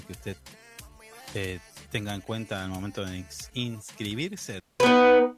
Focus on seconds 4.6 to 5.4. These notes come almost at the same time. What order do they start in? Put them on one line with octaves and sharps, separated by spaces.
B4 B3 D#4